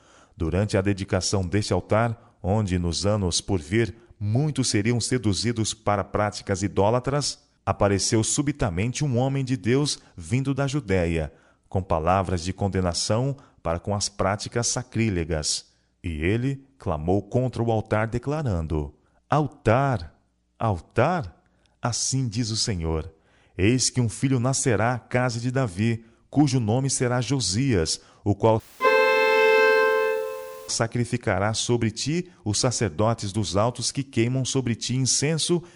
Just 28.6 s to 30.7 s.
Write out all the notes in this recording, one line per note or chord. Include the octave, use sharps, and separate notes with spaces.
A4 C5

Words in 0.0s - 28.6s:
Durante a dedicação deste altar, onde nos anos por vir muitos seriam seduzidos para práticas idólatras, apareceu subitamente um homem de Deus vindo da Judéia, com palavras de condenação para com as práticas sacrílegas. E ele clamou contra o altar, declarando: Altar, altar, assim diz o Senhor: Eis que um filho nascerá à casa de Davi, cujo nome será Josias, o qual